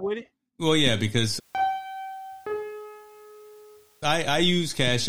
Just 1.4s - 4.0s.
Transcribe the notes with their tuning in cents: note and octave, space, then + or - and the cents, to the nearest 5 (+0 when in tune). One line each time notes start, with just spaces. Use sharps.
G5 -35
G#4 +30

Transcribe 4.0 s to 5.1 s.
I, I use Cash